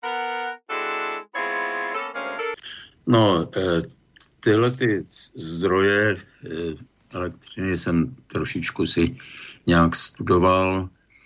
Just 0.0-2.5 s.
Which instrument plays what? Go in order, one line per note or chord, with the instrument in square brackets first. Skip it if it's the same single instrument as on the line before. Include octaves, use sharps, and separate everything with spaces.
[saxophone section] B3 A#4 F#5
G#3 C4 D4 E4 F#4 A4
G#3 B3 C4 E4 F4 C#5
A#3 B3 C#4 A4
D2 G#3 A#3 C4 C#4 F5
D4 A4 A#4